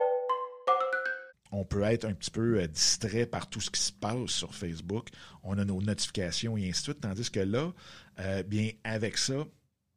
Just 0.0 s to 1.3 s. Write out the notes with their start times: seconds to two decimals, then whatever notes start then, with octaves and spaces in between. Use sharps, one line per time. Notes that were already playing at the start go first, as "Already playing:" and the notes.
Already playing: B4 D5 G5 A5
0.29 C6
0.67 C5 F#5 D6
0.81 E6
0.93 F#6
1.06 G6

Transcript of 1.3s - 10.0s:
on peut être un petit peu euh, distrait par tout ce qui se passe sur Facebook. On a nos notifications et ainsi de suite. Tandis que là, euh, bien, avec ça,